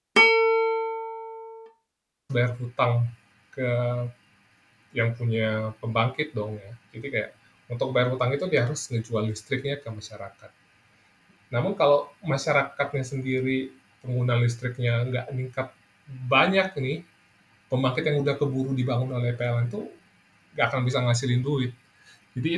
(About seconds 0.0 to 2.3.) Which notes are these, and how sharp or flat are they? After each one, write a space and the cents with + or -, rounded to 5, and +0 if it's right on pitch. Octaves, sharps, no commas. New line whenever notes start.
A4 +40